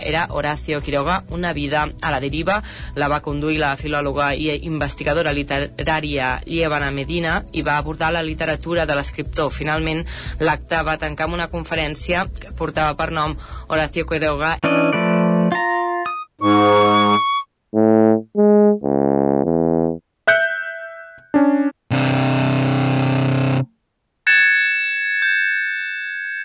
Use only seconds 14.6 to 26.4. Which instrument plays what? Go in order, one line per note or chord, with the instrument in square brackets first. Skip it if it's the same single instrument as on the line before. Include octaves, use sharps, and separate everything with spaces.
[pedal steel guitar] E3 C#4 D4 D5 D#5
F3 A3 B4 D5
F4 A#5
D#6
[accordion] G#2 [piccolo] C#6
[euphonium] A2
G#3
C#2
E2
[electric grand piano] E5 F#6 G6 C#7
C#4 D4
[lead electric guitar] C3 D4
[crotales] F#6 G#6 A6 C#7 E7
G6